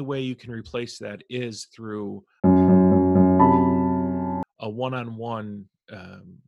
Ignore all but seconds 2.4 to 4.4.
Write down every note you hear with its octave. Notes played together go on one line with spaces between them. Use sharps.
F#2
F#2
F#2
F#2
C3 A5 B5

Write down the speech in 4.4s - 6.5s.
a one-on-one um,